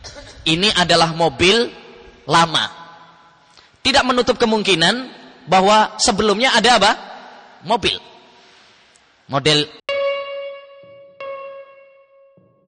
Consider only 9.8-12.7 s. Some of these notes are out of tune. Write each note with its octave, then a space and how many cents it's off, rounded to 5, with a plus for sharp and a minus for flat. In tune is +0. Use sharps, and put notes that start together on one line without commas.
C#5 +10
C#5 -20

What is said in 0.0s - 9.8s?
Ini adalah mobil lama. Tidak menutup kemungkinan bahwa sebelumnya ada apa? Mobil. Model